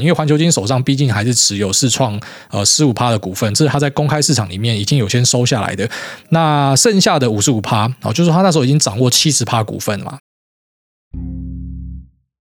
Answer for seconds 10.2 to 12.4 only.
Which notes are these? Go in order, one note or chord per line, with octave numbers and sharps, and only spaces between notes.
C2 G2 F3 C4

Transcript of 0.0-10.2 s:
因为环球金手上毕竟还是持有四创呃十五趴的股份，这是他在公开市场里面已经有先收下来的。那剩下的五十五趴，哦，就是他那时候已经掌握七十趴股份了嘛。